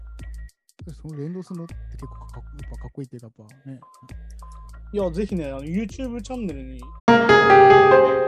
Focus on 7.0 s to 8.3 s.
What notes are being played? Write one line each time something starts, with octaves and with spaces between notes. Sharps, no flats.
A#3
G#4
G4
G#4
C5